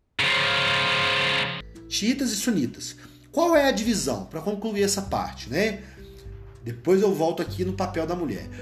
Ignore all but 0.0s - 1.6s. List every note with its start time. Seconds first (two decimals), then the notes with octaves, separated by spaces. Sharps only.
0.20 C#3 F3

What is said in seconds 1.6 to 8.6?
Xiitas e sunitas. Qual é a divisão? Para concluir essa parte, né? Depois eu volto aqui no papel da mulher.